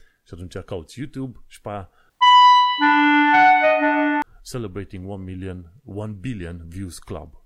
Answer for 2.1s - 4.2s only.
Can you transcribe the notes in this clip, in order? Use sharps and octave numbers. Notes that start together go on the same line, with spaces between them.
B5
D4
F#5
D#5
D4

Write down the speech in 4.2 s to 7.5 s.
Celebrating 1 million, 1 billion views club.